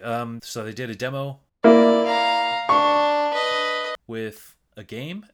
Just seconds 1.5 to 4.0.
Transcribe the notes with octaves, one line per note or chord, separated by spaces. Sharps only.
A#3 E4 D5
F5 A#5
D4 C#6
B4 D#5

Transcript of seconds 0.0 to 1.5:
um, so they did a demo